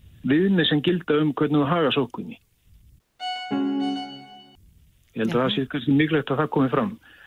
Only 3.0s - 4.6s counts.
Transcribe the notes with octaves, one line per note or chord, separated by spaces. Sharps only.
F#5
C#3 G#3 C#4 F#4
F#5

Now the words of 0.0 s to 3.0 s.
viðni sem gilda um hvernig þú haga sótkvíni